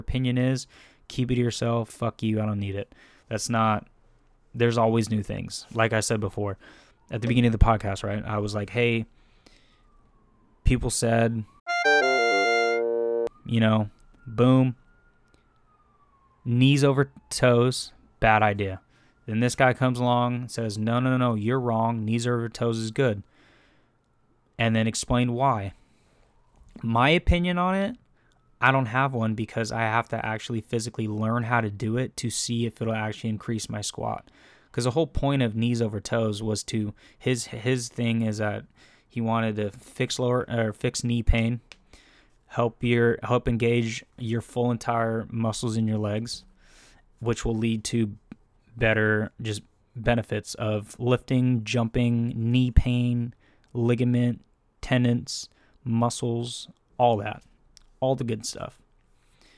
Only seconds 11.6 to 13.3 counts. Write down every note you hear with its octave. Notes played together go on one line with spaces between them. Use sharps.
F5
D3 G5
C3 F5
A#2
G2
A#2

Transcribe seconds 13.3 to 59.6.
you know, boom, knees over toes, bad idea. Then this guy comes along and says, no, no, no, you're wrong. Knees over toes is good. And then explain why. My opinion on it, I don't have one because I have to actually physically learn how to do it to see if it'll actually increase my squat because the whole point of knees over toes was to his his thing is that he wanted to fix lower or fix knee pain, help your help engage your full entire muscles in your legs, which will lead to better just benefits of lifting, jumping, knee pain, ligament, tendons, muscles, all that. All the good stuff.